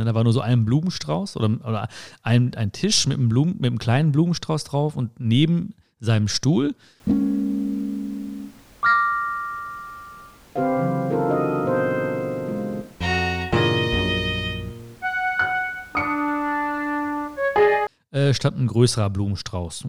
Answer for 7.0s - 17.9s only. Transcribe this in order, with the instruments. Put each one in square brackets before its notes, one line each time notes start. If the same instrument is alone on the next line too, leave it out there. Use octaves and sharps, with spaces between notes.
[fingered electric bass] G#3 A#3 B3 C#4
[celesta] D6 F6 A#6
[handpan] D3 C4 G4 B4 C5 F5
C#3 E3 F#3
C#4 D#4 F4 A4 A#4
D4 F#4 D#5
A#2 B3 C5
G#3 F4
[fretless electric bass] F2 [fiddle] F#4 A#5
[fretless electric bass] G2 C#3 E3 [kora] A#2 [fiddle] D#5
[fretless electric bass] A#1 F#2
[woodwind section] F#5
[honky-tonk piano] F#6
[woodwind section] D4 [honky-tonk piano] D#6 C#7
[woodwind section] C#5
[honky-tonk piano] G#4 [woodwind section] D5 D#5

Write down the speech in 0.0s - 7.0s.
Ne? Da war nur so ein Blumenstrauß oder, oder ein, ein Tisch mit einem, Blumen, mit einem kleinen Blumenstrauß drauf und neben seinem Stuhl